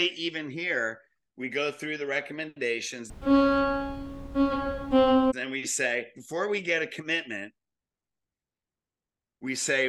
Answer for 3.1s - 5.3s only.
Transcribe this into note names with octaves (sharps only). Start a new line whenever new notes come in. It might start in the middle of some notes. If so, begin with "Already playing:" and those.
C#4
C#4
C4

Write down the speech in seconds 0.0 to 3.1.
even hear, we go through the recommendations.